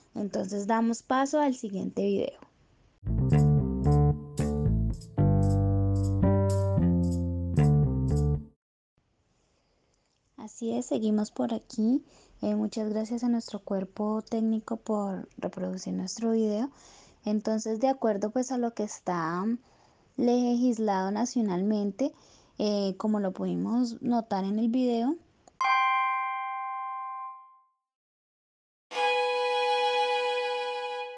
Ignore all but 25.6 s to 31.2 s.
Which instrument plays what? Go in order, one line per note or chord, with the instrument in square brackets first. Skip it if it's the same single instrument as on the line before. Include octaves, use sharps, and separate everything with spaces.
[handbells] G5 C6
[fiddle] B4 G#5